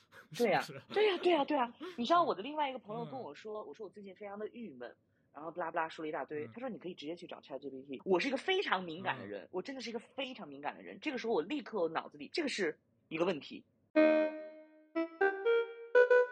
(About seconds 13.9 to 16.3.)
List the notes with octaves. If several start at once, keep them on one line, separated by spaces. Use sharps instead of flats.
D#4
E4
G4
A#4
B4
B4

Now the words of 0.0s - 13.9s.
对呀、是不是？对呀、对呀、对呀、你知道我的另外一个朋友嗯跟我说，我说我最近非常的郁闷，然后不拉不拉说了一大堆。嗯他说你可以直接去找 ChatGPT。我是一个非常敏感的嗯人，我真的是一个非常敏感的人。这个时候我立刻脑子里这个是一个问题。